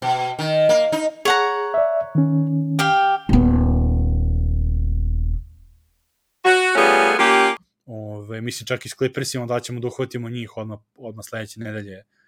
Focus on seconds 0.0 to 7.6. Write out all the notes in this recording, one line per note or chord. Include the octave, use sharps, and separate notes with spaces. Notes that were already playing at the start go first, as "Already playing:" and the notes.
B2
D#3
A#3
D#4
G#4 C#5 F#5 A#5
D5 E5
D#3 C#4
G4 F5 G5
D#1 B3
F#4
G3 A3 B3 C#4 F4 G#4
A#3 C#4 F4 G4